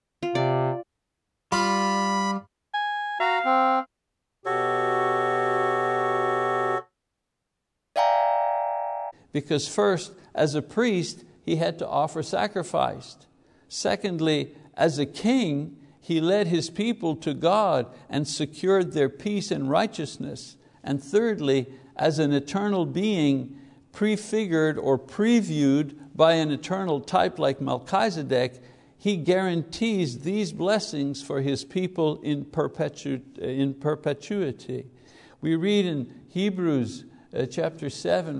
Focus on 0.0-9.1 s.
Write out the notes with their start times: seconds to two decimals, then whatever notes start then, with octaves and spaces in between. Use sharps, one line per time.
0.23 F4
0.35 C3 D5
1.52 G3 F4 B5
2.74 G#5
3.20 F#4 F5 A#5
3.45 C4
4.46 B2 F#4 G4 A4 C#5
7.96 D5 E5 F5 G5 G#5 A#5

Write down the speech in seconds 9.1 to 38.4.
because first, as a priest, he had to offer sacrifice. Secondly, as a king, he led his people to God and secured their peace and righteousness. And thirdly, as an eternal being, prefigured or previewed by an eternal type like Melchizedek, he guarantees these blessings for His people in, perpetu in perpetuity. We read in Hebrews uh, chapter 7,